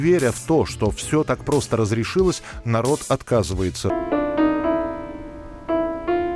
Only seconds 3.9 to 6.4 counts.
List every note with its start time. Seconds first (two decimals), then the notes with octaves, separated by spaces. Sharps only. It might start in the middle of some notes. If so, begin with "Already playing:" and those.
Already playing: E4 F4
4.12 D4
4.37 D#4
4.64 E4
5.69 E4
6.08 F4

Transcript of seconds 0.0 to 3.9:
веря в то, что все так просто разрешилось, народ отказывается